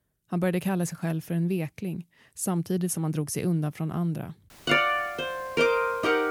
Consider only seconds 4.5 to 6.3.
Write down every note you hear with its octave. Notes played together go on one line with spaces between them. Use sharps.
D5 F5 F#5
C5
A#4 C5 D#5 D6
D#4 G4 A#4 F#5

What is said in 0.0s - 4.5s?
Han började kalla sig själv för en vekling samtidigt som han drog sig undan från andra.